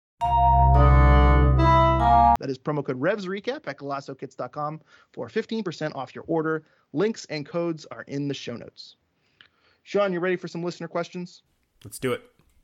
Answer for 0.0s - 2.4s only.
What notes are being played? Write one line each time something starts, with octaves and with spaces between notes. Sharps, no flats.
C2 F5 A#5
D3 D#6
E4
A#3 G#5 A#5